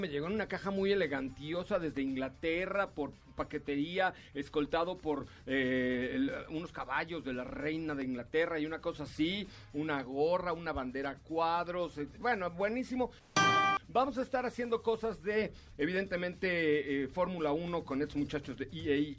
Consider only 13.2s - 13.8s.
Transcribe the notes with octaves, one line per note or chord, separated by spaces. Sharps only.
G4